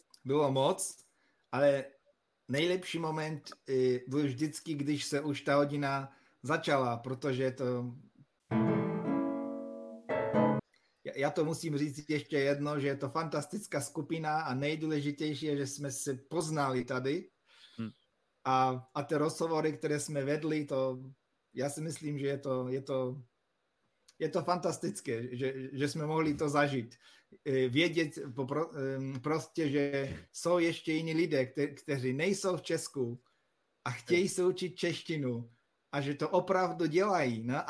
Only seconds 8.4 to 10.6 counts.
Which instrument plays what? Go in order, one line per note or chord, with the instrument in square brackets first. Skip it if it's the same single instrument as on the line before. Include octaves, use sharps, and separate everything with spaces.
[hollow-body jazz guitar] B2 A3 A#3 E4 A4
E3 G3 G#3 A4
A#3 C#4 E4
A4 A#4 C#5 D#5 E5
C#3 A3 D#4 B4 C5 D#5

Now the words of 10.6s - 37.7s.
já to musím říct ještě jedno, že je to fantastická skupina a nejdůležitější je, že jsme se poznali tady hmm. a, a ty rozhovory, které jsme vedli, to já si myslím, že je to, je to, je to fantastické, že, že jsme mohli to zažít. Eh, vědět eh, prostě, že jsou ještě jiní lidé, kteří nejsou v Česku, a chtějí se učit češtinu a že to opravdu dělají no?